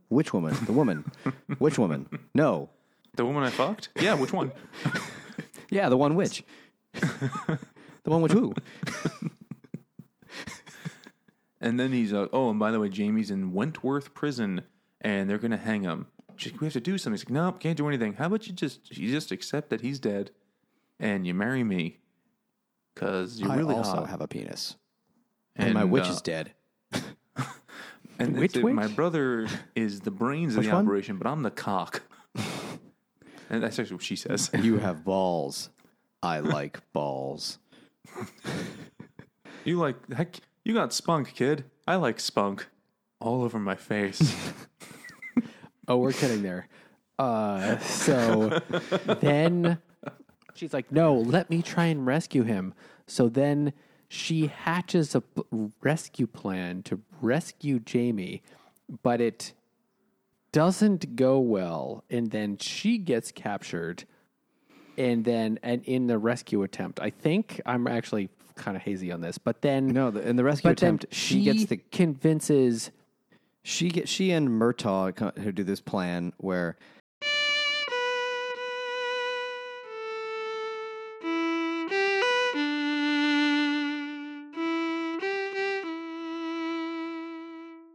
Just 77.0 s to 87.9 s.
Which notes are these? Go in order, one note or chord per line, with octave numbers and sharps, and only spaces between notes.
D5
B4
B4
A4
E4
G4
B4
D4
E4
G4
G4
E4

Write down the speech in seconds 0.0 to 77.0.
Which woman? The woman. Which woman? No. The woman I fucked? Yeah, which one? Yeah, the one witch. the one with who? and then he's like, oh, and by the way, Jamie's in Wentworth Prison and they're gonna hang him. She's like, we have to do something. He's like, nope, can't do anything. How about you just you just accept that he's dead, and you marry me, because you're I really also hot. have a penis, and, my witch uh, is dead. And Which it's- witch? my brother is the brains of Which the one? operation, but I'm the cock. and that's actually what she says. You have balls. I like balls. You like heck? You got spunk, kid. I like spunk all over my face. Oh, we're getting there. Uh, so then she's like, no, let me try and rescue him. So then she hatches a rescue plan to rescue Jamie, but it doesn't go well. And then she gets captured. And then, and in the rescue attempt, I think I'm actually kind of hazy on this, but then No, the, in the rescue attempt, she gets the convinces she get she and Murtaugh who do this plan where